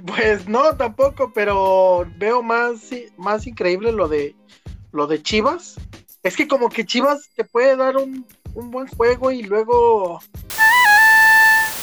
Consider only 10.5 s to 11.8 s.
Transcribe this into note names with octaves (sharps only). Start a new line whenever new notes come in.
A5
B5
G#5
A5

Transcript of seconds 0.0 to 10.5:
pues no, tampoco, pero veo más, más increíble lo de lo de Chivas. Es que como que Chivas te puede dar un, un buen juego y luego